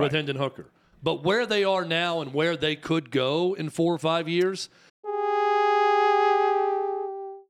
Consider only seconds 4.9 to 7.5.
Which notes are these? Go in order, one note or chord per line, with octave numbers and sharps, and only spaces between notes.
G4 G#4